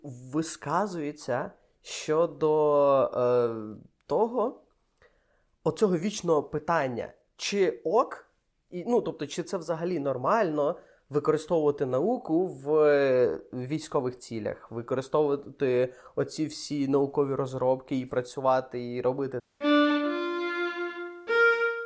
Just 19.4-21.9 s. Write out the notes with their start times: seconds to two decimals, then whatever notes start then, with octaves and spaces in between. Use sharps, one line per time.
19.62 D4
20.05 F4
21.29 A#4